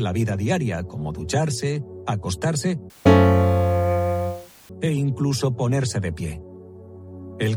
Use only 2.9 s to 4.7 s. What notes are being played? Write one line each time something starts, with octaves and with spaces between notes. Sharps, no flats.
F#2 F3 A3 C#4